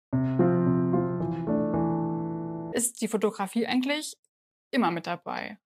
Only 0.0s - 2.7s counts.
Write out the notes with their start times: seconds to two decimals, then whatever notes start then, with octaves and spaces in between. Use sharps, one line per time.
0.13 C3
0.39 F3 C4 F4
0.66 C3
0.93 F3 C4 F4
1.20 E3
1.47 A3 D4
1.74 E3